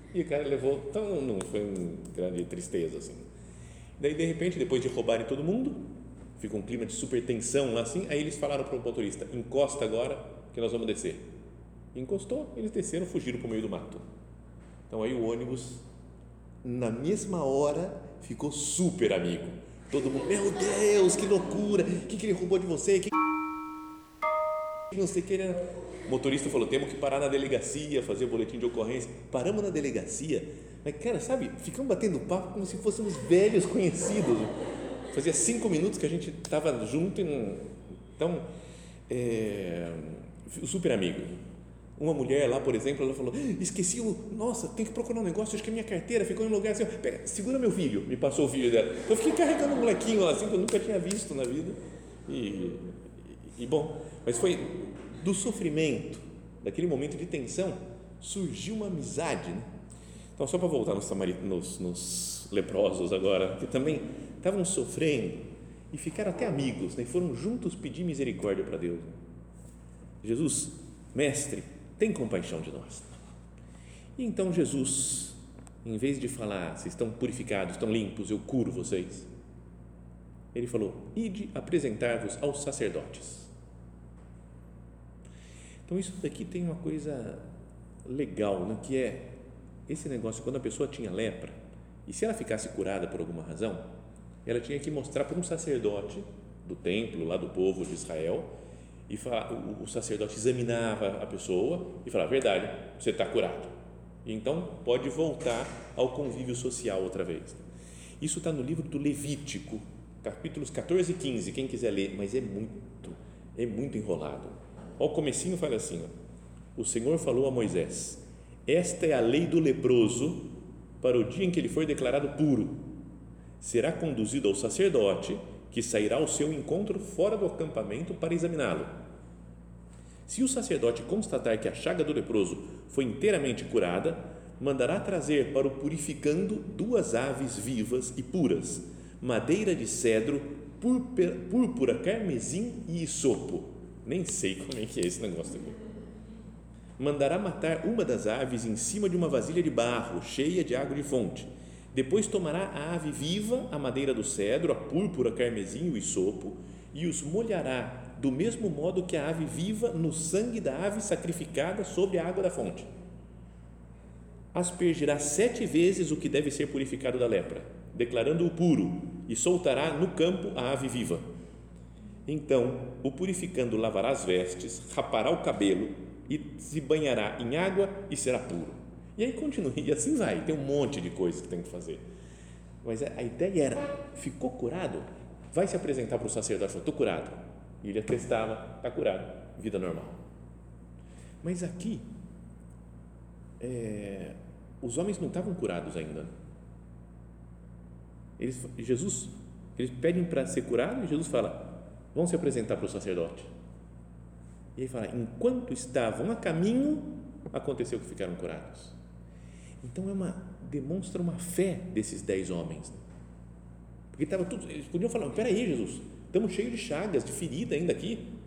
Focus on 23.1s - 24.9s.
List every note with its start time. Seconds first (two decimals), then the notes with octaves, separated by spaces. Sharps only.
23.12 D#4 A#5 C#6 E6 D7
24.22 D#5 A#5 D6 D#6 C7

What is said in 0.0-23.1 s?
E o cara levou, tão, não foi uma grande tristeza assim. Daí, de repente, depois de roubarem todo mundo, fica um clima de super tensão lá assim, aí eles falaram para o motorista, encosta agora que nós vamos descer. Encostou, eles desceram, fugiram para o meio do mato. Então aí o ônibus, na mesma hora, ficou super amigo. Todo mundo, meu Deus, que loucura, o que, que ele roubou de você, o que,